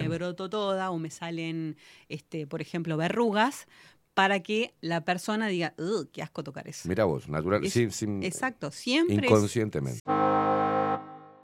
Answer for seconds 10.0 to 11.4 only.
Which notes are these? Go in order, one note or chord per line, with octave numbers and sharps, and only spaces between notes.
G#2 D#3 C4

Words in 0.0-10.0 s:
me broto toda o me salen, este, por ejemplo, verrugas, para que la persona diga, "Ugh, qué asco tocar eso. Mira vos, natural, Es- sí, sin- Exacto, siempre es- inconscientemente.